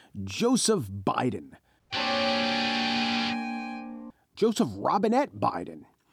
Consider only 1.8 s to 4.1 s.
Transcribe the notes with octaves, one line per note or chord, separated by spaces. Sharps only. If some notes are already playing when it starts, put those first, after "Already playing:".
F#3 G3 A#3 C4 D4 C#5 G5 G#5